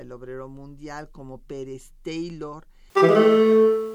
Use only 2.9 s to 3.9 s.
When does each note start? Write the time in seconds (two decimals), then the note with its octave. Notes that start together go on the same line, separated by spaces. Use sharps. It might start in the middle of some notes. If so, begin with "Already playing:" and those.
2.96 G4
3.02 E3
3.08 G#3
3.15 A3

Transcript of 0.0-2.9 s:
del Obrero Mundial, como Pérez Taylor,